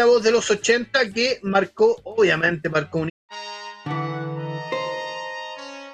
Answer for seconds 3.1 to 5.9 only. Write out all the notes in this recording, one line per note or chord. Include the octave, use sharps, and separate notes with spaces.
G#3 A#5
D3 E3 F#5
D#5 A5 A#5
C5
C#4